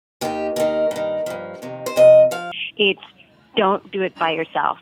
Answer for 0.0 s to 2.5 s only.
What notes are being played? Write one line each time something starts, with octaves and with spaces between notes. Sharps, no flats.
D#2 D#3 G4
D#2 D#3 A#4
G2 D#3
G2 F3
F2 C3 D#3
C5
F2 C3 D#5
F3 F5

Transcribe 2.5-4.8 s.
it's don't do it by yourself.